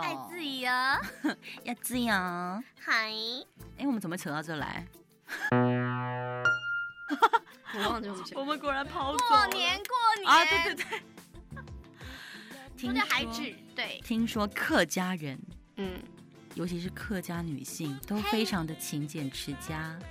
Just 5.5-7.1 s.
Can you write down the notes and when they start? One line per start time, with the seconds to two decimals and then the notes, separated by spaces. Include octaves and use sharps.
5.52 B2
6.45 F6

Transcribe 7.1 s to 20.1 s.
我忘记我们果然跑走。过年过年啊，对对对。听说孩子对，听说客家人，嗯，尤其是客家女性都非常的勤俭持家。